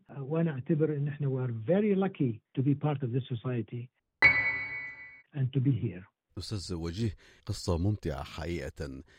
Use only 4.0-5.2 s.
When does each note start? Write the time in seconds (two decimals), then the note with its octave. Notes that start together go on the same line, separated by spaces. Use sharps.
4.22 B6 C#7